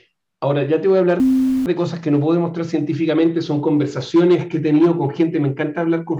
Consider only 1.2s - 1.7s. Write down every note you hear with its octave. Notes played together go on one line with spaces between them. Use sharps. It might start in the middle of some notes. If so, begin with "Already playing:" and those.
Already playing: C4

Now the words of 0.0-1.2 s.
Ahora, ya te voy a hablar